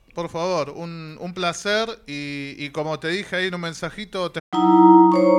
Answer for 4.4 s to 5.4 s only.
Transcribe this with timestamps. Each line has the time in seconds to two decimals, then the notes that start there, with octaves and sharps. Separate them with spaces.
4.53 F#3 D#4 E4 A#5
5.12 C5 C#5 C#6